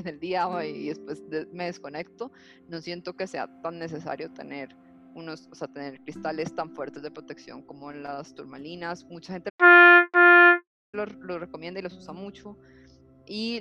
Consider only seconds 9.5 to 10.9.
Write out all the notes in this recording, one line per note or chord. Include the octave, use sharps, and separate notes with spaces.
F4
F4